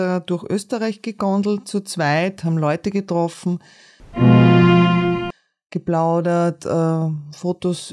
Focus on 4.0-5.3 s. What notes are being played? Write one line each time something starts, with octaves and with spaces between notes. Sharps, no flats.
B2 F3 G#3 F4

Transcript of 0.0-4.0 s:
da durch Österreich gegondelt zu zweit, haben Leute getroffen,